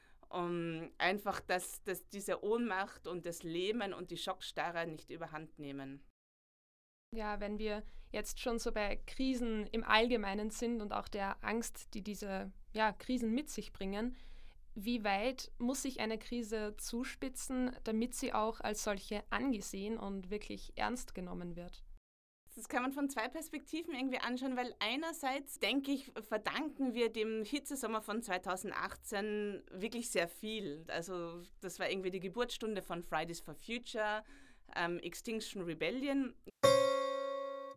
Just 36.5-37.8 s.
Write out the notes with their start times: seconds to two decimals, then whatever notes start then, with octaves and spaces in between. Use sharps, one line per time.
36.64 C#4 C5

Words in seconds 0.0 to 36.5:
Um einfach, dass, dass diese Ohnmacht und das Lähmen und die Schockstarre nicht überhand nehmen. Ja, wenn wir jetzt schon so bei Krisen im Allgemeinen sind und auch der Angst, die diese ja, Krisen mit sich bringen, wie weit muss sich eine Krise zuspitzen, damit sie auch als solche angesehen und wirklich ernst genommen wird? Das kann man von zwei Perspektiven irgendwie anschauen, weil einerseits, denke ich, verdanken wir dem Hitzesommer von 2018 wirklich sehr viel. Also das war irgendwie die Geburtsstunde von Fridays for Future, ähm, Extinction Rebellion.